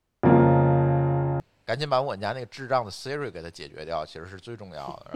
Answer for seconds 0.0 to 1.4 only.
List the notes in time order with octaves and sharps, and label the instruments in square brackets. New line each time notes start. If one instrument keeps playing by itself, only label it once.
[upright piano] F2 C#3 F3 A#3 F4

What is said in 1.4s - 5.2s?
赶紧把我们家那个智障的 Siri 给它解决掉，其实是最重要的。